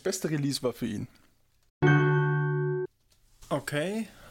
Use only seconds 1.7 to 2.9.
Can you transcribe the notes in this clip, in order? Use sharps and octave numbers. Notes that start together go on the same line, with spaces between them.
D3 F#4 G6